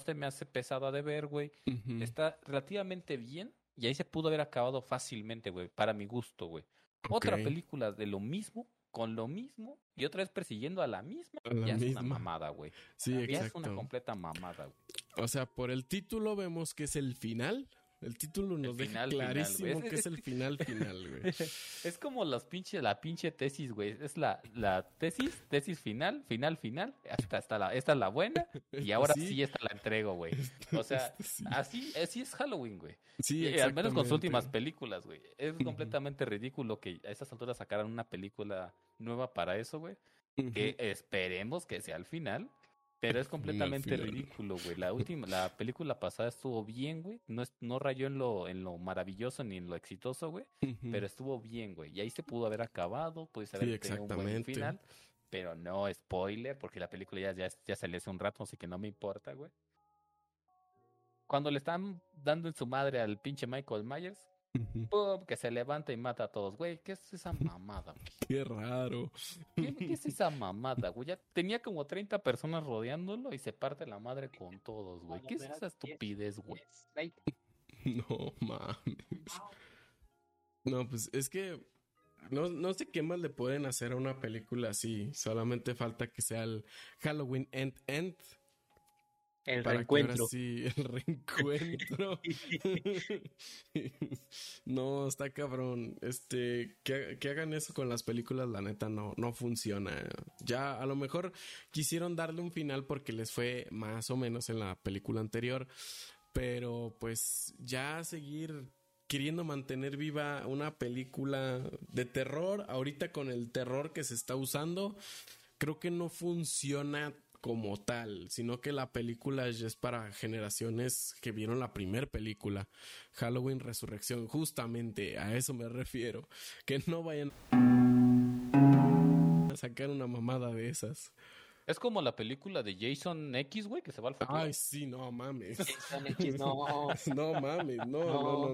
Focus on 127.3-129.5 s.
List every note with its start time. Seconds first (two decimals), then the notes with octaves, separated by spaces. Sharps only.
127.53 B2
128.54 C#3
128.73 E2